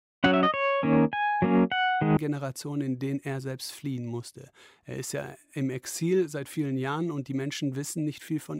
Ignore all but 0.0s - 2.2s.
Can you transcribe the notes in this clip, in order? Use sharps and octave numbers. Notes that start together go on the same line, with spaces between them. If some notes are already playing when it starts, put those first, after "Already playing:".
F#3 C#4 F#5
E5
D#5
C#5
D#3 A#3 C#4
G#5
F#3 A#3 C#4
F#5
D#3 G#3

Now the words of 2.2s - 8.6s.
Generationen, in denen er selbst fliehen musste. Er ist ja im Exil seit vielen Jahren und die Menschen wissen nicht viel von